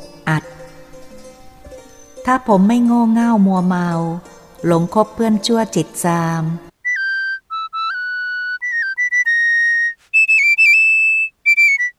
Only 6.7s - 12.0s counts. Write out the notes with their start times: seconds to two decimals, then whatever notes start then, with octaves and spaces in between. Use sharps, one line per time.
6.85 B6
6.96 G6
7.51 E6
7.73 E6
7.90 G6
7.94 F#6
8.62 B6
8.72 A#6
8.82 G6
8.98 B6
9.11 B6
9.26 A#6
10.14 E7
10.28 E7
10.39 C#7
10.43 D7
10.58 E7
10.66 D7
10.74 E7
11.46 D7
11.57 D7
11.68 C#7
11.79 B6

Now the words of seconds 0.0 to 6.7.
อัดถ้าผมไม่โง่เง่ามัวเมาหลงคบเพื่อนชั่วจิตซาม